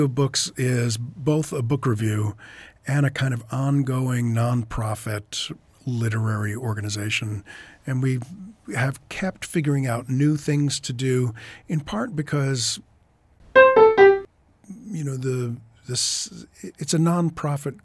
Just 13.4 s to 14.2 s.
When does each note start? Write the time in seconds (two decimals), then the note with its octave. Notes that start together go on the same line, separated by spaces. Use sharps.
13.56 C5
13.76 A4
13.98 G4